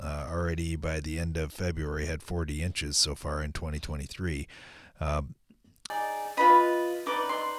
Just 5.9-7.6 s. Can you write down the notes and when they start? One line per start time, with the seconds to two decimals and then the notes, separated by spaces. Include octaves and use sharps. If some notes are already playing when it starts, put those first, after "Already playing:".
Already playing: D#4 G#4 D5
6.37 F4 B4 D#5 B5
7.06 D#4 B4 D5 D6
7.29 C6